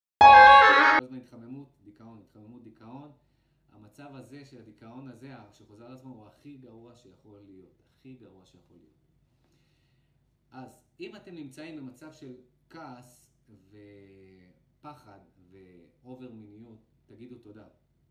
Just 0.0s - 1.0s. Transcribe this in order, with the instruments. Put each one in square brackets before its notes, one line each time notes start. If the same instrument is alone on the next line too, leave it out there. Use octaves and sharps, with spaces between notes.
[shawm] C#5 [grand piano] G#5
[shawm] C5
C#5
A4
C#4
D#4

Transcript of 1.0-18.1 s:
הזמן התחממות, דיכאון, התחממות, דיכאון, המצב הזה של הדיכאון הזה, שחוזר על עצמו, הוא הכי גרוע שיכול להיות, הכי גרוע שיכול להיות. אז אם אתם נמצאים במצב של כעס ופחד ואובר מיניות, תגידו תודה.